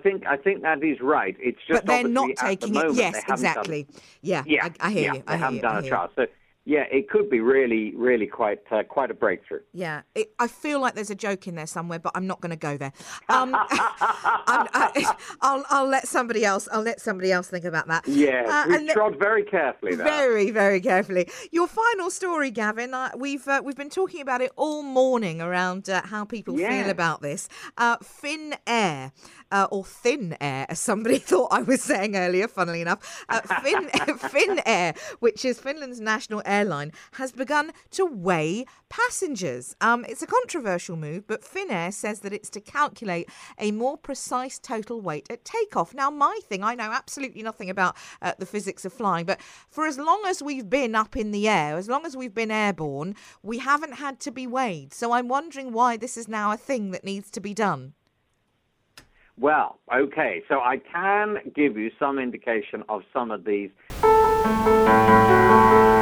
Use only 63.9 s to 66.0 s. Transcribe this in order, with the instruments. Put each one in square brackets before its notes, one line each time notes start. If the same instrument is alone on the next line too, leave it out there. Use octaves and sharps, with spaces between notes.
[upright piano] A4
A4
A3
A4
A2
A2
F#4
A3
A4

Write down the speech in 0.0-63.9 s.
I think I think that is right. It's just but they're not taking the it. Yes, exactly. Done... Yeah, yeah, I, I hear yeah, you. They I haven't you, done a trial. So yeah, it could be really, really quite uh, quite a breakthrough. Yeah, it, I feel like there's a joke in there somewhere, but I'm not going to go there. Um, I, will I'll let somebody else. I'll let somebody else think about that. Yeah, uh, we trod very carefully. There. Very, very carefully. Your final story, Gavin. Uh, we've uh, we've been talking about it all morning around uh, how people yeah. feel about this. Uh, Finn Air or Thin Air, as somebody thought I was saying earlier. Funnily enough, Finn Finn Air, which is Finland's national airline has begun to weigh passengers. Um, it's a controversial move, but Finnair says that it's to calculate a more precise total weight at takeoff. Now, my thing, I know absolutely nothing about uh, the physics of flying, but for as long as we've been up in the air, as long as we've been airborne, we haven't had to be weighed. So I'm wondering why this is now a thing that needs to be done. Well, okay, so I can give you some indication of some of these